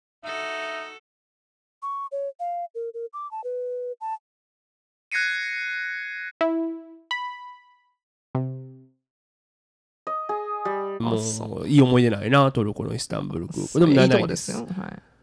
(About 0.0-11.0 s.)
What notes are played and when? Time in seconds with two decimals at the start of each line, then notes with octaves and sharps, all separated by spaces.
0.24 D#4 F#4 A4 E5
1.82 C#6
2.12 C#5
2.40 F5
2.75 A#4
2.94 A#4
3.13 D6
3.31 A5
3.44 B4
4.01 A5
5.12 F#6 G#6 A#6 C7 C#7 D#7
6.41 E4
7.11 B5
8.35 C3
10.07 D#5
10.29 G#4
10.65 G3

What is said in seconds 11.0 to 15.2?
もう。いい思い出ないなトルコのイスタンブール空港でもいいと7位でこですすよ、はい。